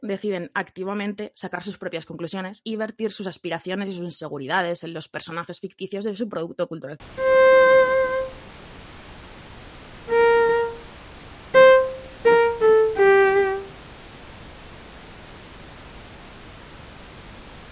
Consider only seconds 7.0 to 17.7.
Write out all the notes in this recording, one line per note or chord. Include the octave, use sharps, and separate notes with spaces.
C5
A#4
C5
A#4
A4
G4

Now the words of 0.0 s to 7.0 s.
deciden activamente sacar sus propias conclusiones y vertir sus aspiraciones y sus inseguridades en los personajes ficticios de su producto cultural